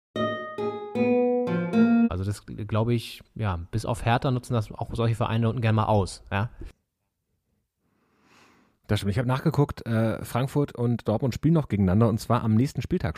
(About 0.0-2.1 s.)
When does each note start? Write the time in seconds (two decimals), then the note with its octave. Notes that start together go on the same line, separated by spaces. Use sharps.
0.16 D#5
0.58 G#4
0.95 B3
1.47 F3
1.73 A#3